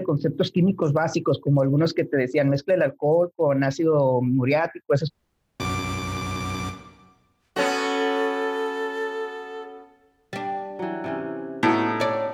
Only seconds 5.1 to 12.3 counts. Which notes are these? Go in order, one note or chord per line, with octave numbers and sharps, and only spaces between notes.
B1 F#2 D6
B3 C#4 F#4 A4
G3 D4
E3 F#3
C3 E3 C#4
A2 B3 D#4 F#4 A4
C#5 D5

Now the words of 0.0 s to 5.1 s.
conceptos químicos básicos, como algunos que te decían, mezcla el alcohol con ácido muriático, esas